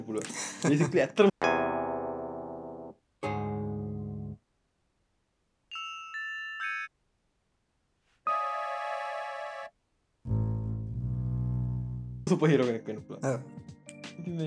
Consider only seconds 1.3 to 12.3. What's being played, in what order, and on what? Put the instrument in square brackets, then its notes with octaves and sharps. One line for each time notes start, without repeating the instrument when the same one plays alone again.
[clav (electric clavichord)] E2 C3 G#5
[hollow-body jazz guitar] D2 G#2 G#3 G#4 C#5
[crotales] E6 E7 F7
A6
E6 G6 G#6 C#7 D#7
[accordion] C#5 D5 E5 [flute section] F5 G#5 [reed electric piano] D#6
[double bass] A1
B1